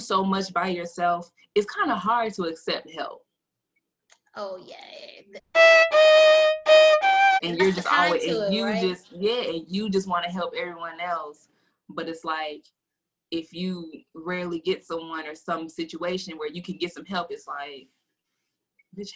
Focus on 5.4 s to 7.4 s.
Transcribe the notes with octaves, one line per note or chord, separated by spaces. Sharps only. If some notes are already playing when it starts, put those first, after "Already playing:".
E5
D#5
D#5
G5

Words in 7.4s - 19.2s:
And you're just always and it, you right? just yeah, and you just want to help everyone else. But it's like if you rarely get someone or some situation where you can get some help, it's like bitch,